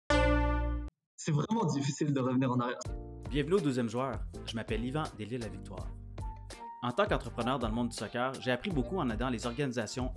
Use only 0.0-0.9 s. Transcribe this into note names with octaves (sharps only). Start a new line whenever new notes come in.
A#1 D4 C5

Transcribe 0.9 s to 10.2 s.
c'est vraiment difficile de revenir en arrière. Bienvenue au deuxième joueur. Je m'appelle Yvan Delisle La Victoire. En tant qu'entrepreneur dans le monde du soccer, j'ai appris beaucoup en aidant les organisations,